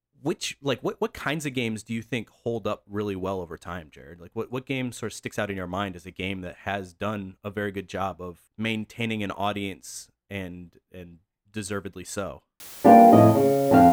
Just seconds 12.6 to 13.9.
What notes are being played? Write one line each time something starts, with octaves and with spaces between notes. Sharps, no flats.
G3 A#3 D4 F4 G4 B4
F2 A2 E4 D#5
C#3
F2 C4 F#4 F5